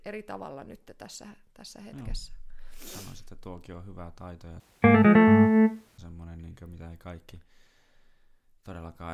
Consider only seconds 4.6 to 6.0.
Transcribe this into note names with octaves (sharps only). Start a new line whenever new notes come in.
G#2 A#3
A3
F3 G#3
A3
G#2